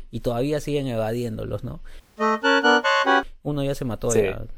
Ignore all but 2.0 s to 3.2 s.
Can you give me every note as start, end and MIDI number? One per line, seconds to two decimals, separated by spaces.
2.20 2.34 57
2.20 2.34 75
2.44 2.58 61
2.44 2.58 70
2.44 2.58 81
2.44 2.58 90
2.63 2.77 59
2.63 2.77 62
2.63 2.77 70
2.63 2.77 90
2.84 3.02 73
2.84 3.02 75
2.84 3.02 81
2.84 3.02 84
2.84 3.02 85
2.84 3.02 90
3.06 3.18 61
3.06 3.18 66
3.06 3.18 67
3.06 3.18 71
3.06 3.18 78
3.06 3.18 80